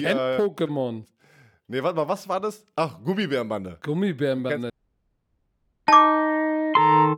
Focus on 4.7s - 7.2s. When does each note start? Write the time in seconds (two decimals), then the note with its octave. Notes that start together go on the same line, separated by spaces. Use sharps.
5.88 D#4 A5 D6
6.75 D#3 A4 A#5 C6